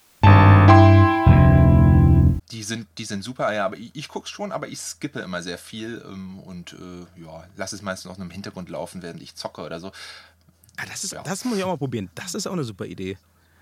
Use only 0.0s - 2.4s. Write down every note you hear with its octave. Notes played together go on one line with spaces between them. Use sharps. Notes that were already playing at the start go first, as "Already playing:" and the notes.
G#1 G2 A5
E4 G5 C6
F1 D2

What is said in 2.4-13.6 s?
Die sind, die sind super, ja, aber ich, ich gucke schon, aber ich skippe immer sehr viel ähm, und äh, ja, lasse es meistens noch im Hintergrund laufen, während ich zocke oder so. Ah, das, ist, ja. das muss ich auch mal probieren. Das ist auch eine super Idee.